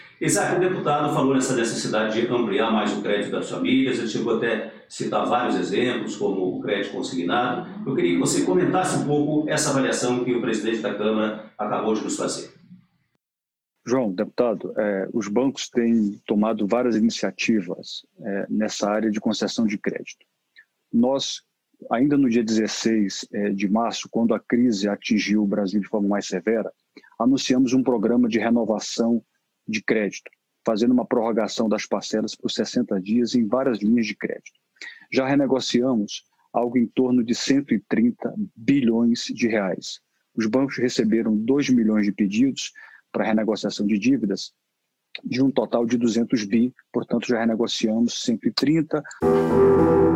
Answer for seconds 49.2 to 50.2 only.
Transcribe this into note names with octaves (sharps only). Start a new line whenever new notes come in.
E2 G4
F1
E3 G4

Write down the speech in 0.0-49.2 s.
Isaac, o deputado falou nessa necessidade de ampliar mais o crédito das famílias, ele chegou até a citar vários exemplos, como o crédito consignado. Eu queria que você comentasse um pouco essa avaliação que o presidente da Câmara acabou de nos fazer. João, deputado, é, os bancos têm tomado várias iniciativas é, nessa área de concessão de crédito. Nós, ainda no dia 16 é, de março, quando a crise atingiu o Brasil de forma mais severa, anunciamos um programa de renovação de crédito, fazendo uma prorrogação das parcelas por 60 dias em várias linhas de crédito. Já renegociamos algo em torno de 130 bilhões de reais. Os bancos receberam 2 milhões de pedidos para renegociação de dívidas, de um total de 200 bi, portanto já renegociamos 130.